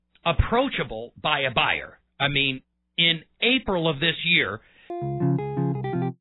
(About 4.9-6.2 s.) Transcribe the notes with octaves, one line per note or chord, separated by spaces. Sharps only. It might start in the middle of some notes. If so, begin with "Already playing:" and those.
Already playing: F4
C#2
C#3 F3
C#2 G#4
C#3 F3
C2 G#4
G4
C3 F3 F4
G4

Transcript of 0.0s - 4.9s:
approachable by a buyer. I mean, in April of this year,